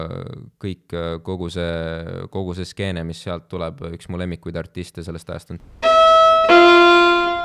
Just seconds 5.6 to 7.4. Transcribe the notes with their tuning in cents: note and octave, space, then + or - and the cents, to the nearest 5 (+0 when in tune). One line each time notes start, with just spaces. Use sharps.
E5 -25
F4 -10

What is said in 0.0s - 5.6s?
kõik, kogu see, kogu see skeene, mis sealt tuleb, üks mu lemmikuid artiste sellest ajast on